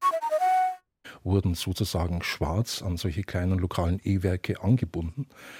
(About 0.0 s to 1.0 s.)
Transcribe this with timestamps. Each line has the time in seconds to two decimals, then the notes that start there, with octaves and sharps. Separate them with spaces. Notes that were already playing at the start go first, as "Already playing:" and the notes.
0.03 C#6
0.12 E5
0.21 A#5
0.31 D#5
0.40 F#5